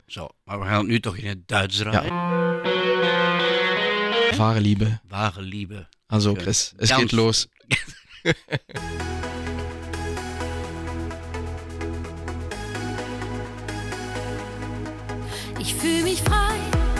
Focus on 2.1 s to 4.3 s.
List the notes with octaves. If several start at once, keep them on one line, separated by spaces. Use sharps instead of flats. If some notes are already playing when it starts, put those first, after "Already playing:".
Already playing: F3
B4
F#3 B4
B4
F3
F#3
G#3
A#3 A#4